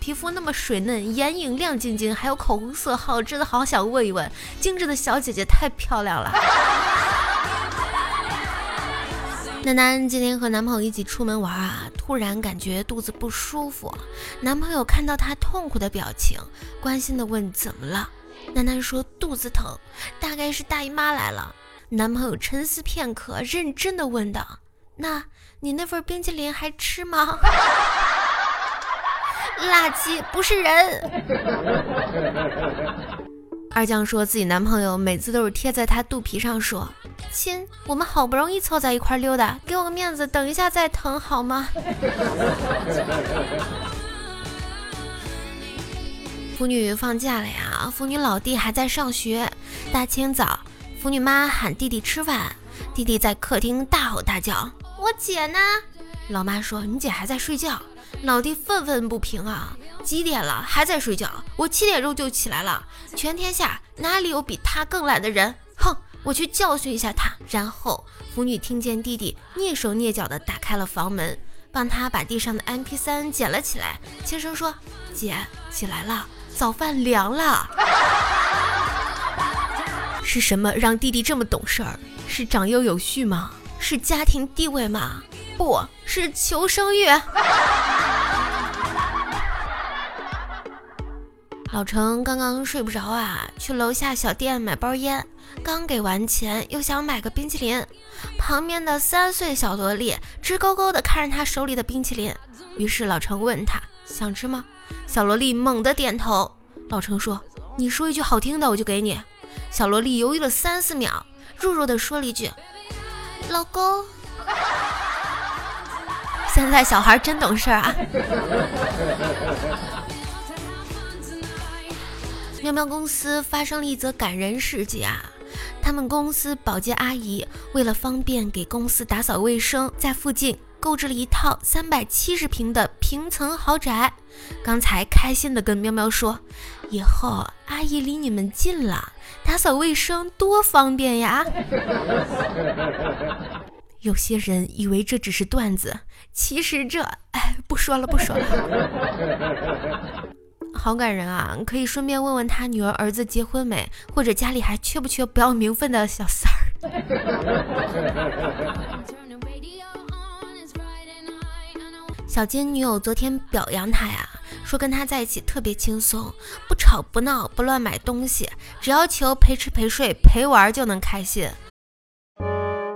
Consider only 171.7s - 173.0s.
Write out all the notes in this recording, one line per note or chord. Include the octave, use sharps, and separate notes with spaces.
F#2 F#3 G#3 D5